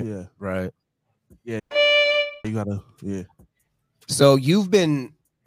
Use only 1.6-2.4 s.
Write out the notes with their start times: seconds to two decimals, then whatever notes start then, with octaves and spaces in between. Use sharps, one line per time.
1.73 D5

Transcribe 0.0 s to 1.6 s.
yeah, Right. yeah.